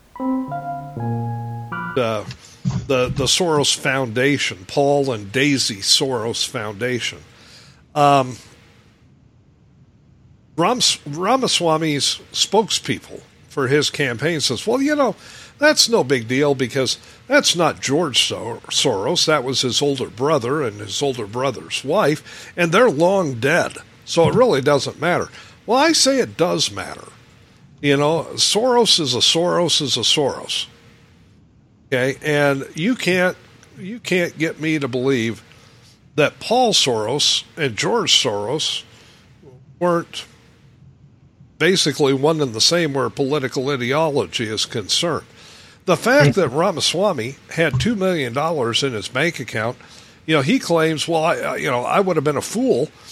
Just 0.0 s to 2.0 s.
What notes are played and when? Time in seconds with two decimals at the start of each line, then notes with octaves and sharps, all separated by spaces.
0.16 C4 B5
0.48 D3 F5
0.97 A#2 G#5
1.72 F3 B5 D6 F6 F#6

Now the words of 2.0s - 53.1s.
uh, the the Soros Foundation, Paul and Daisy Soros Foundation. Um, Rams, Ramaswamy's spokespeople for his campaign says, "Well, you know, that's no big deal because that's not George Soros. That was his older brother and his older brother's wife, and they're long dead. So it really doesn't matter. Well, I say it does matter. You know, Soros is a Soros is a Soros. Okay, and you can't you can't get me to believe that Paul Soros and George Soros weren't basically one and the same where political ideology is concerned. The fact hmm. that Ramaswamy had $2 million in his bank account, you know, he claims, well, I, you know, I would have been a fool